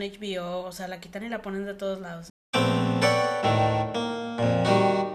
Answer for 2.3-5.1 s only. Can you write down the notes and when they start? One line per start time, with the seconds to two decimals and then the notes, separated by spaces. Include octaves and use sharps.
2.54 A#1 A3 B3 C4 G5 D6
3.02 A4 B4 C#5 D5 F#5 G5
3.43 D2 A2 D#3 A3
3.95 A#3
4.38 F2 A#2
4.65 D#3 G3 D#4 F#4